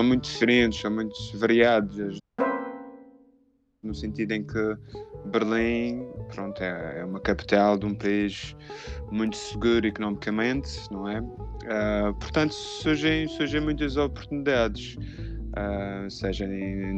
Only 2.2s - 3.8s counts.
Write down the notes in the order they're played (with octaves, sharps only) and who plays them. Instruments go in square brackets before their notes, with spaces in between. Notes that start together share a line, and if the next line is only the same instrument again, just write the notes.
[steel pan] A#3 C4 C#4 B4 C5 E5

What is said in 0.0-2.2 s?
muito diferentes, são muito variadas,